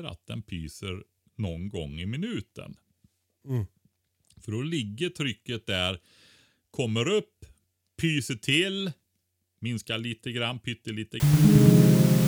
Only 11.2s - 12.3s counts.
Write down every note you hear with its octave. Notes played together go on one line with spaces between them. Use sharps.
D3
D#3
G#3
C3
F3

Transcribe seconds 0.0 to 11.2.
att den pyser någon gång i minuten. För då ligger trycket där, kommer upp, pyser till, minskar lite grann, pyttelite